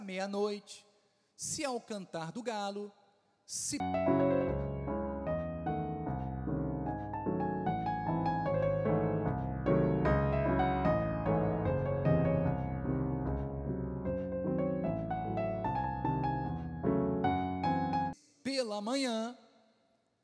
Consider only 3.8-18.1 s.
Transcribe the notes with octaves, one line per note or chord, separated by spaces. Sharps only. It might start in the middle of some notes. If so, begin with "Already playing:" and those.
Already playing: F#2 F#5
E5
C#3 F#3 C#4 E4
C#5
C5
C#5
C#2
C#3 G#3 C#4 E4
E2 D#5
D#3 A3 F#5
C2
C3 D#3 A3 C#4
G#2 G#5
A5
D#3 F#3 A3 C#4
G#5
A1 F#5
G#5
G#2 E3 C4 E4 A5
G#5
G#1 C#5
C5
C#5
G#2 E3 A3 C#5
C2
C3 D#3 F#3 A3 C#5
C#2 D#5
E5
C#3 F#3 C#4 E4
F#5
A1 D#5
G#2 E3 A3 C#5
F#1 C5
C#5
E2 C3 E3 D#5
C#5
C2
C3 D#3
C#2
C3 F#3
F#2 C5
C5
D#3 F#3 C4
C#5
A1 E5
F#5
A2 F#3
E5
C2 A5
G#5
A5
C3 D#3 A5
G#5
E2
C#3 F#3 A3 C#4
F#2 F#5
E3 C4 G#5
G#5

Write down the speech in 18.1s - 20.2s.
pela manhã,